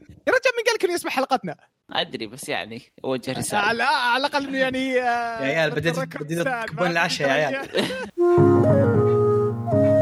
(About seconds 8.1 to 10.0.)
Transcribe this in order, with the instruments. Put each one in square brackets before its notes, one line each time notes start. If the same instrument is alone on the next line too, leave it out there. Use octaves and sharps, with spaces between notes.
[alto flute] F4
[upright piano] G#2 C#3
A#2
[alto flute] D#5
[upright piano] G#2
[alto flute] C#5
[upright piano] A#2 [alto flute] A#4
[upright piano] A#2 [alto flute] G#4
[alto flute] F5
[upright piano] G#2 C#3 [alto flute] D#5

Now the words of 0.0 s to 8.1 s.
يا رجال من قال لك إنه يسمع حلقتنا. أدري بس يعني أوجه رسالة. على على الأقل إنه يعني يا عيال، بديت- بديت تكبون العشاء يا عيال.